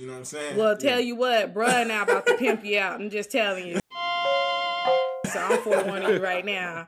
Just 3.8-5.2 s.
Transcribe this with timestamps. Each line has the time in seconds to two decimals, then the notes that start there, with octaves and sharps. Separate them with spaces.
3.94 F5 C6
4.25 C#5
4.85 C5 F#5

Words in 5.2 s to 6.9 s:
So I'm for one of you right now.